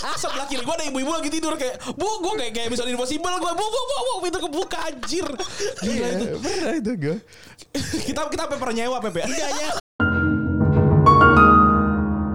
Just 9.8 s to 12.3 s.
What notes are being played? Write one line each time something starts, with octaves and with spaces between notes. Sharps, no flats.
F1 F6
D#3
F1
F1
C#2
C#2
C#2
A#3 C#6
D#2 F6
G#3 D#6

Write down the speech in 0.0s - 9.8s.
sebelah kiri gue ada ibu-ibu lagi tidur kayak bu gue kayak kayak misalnya impossible gue bu bu bu bu pintu kebuka anjir gila Iya, itu pernah itu gue kita kita sampai pernah nyewa Pepe